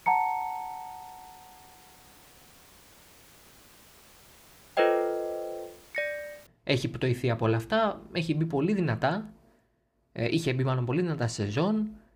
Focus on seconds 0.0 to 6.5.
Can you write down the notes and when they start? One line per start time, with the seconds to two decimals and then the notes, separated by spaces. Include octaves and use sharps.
0.06 F#5 A5 A#5 C#7
4.77 F4 A4 B4 C5 D#5 G5
5.95 D5 A#6 C#7